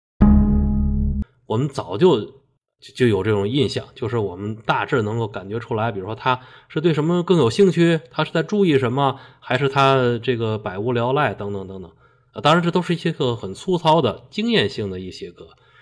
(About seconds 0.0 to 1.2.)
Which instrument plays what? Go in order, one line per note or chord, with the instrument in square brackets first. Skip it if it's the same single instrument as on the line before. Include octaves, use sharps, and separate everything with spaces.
[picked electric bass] D1 C#2 G#3